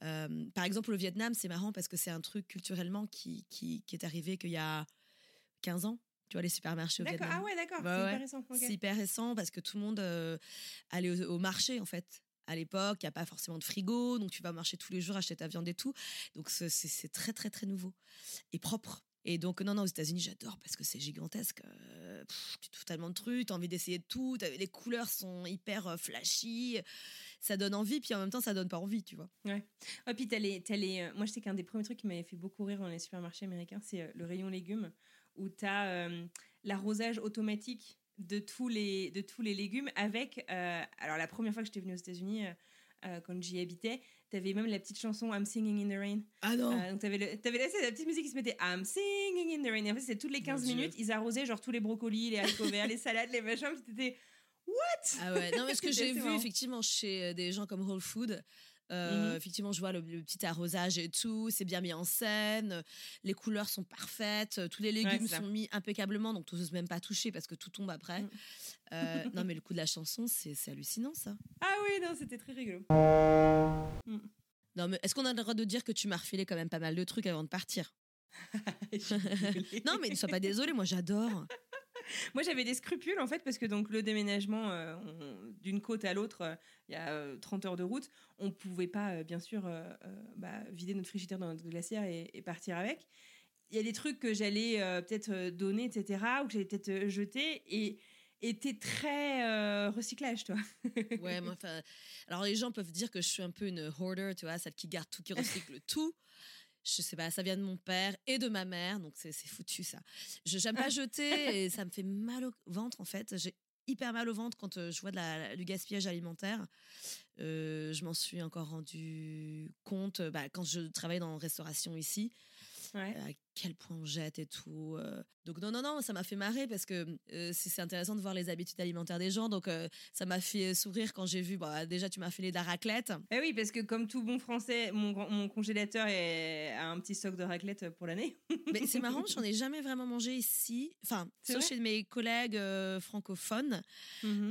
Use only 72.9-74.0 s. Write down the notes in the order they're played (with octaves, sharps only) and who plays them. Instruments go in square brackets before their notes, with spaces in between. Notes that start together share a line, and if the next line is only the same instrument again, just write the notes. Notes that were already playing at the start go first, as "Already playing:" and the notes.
Already playing: [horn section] D#3